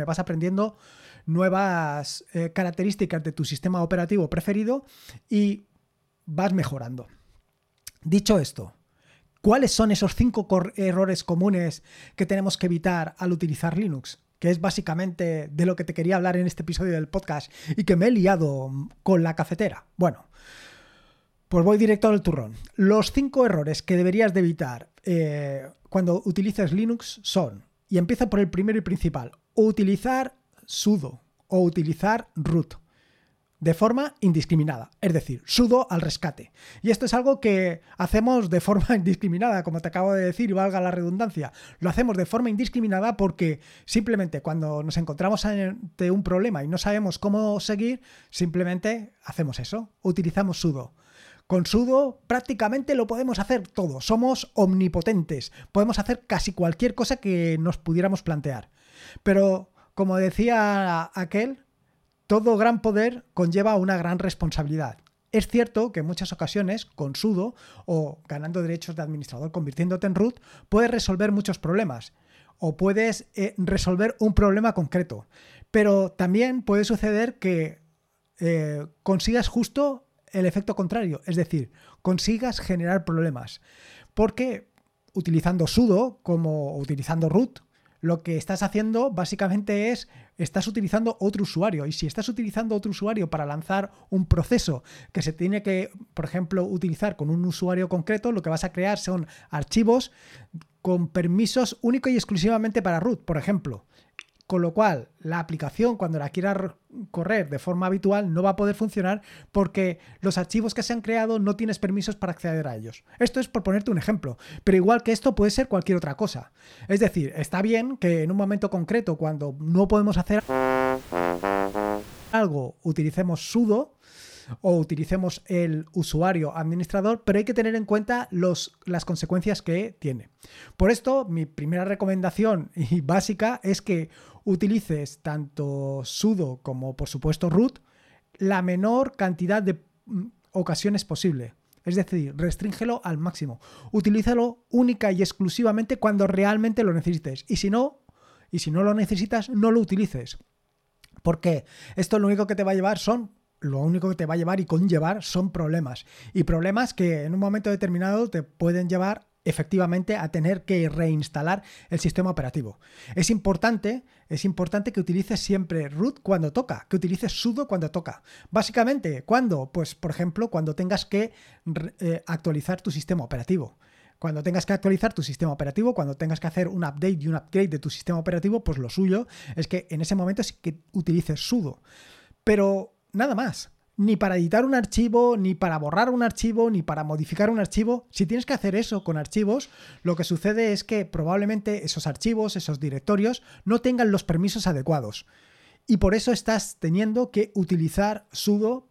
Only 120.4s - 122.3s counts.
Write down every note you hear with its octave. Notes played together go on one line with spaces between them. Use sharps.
C3
F2
G2
G#2